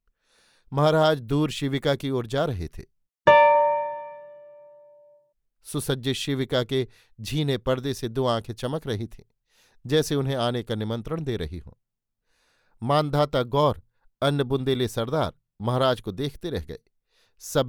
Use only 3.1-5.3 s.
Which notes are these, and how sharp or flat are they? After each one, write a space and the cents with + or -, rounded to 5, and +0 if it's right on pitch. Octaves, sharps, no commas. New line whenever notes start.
D5 +0 A#5 -25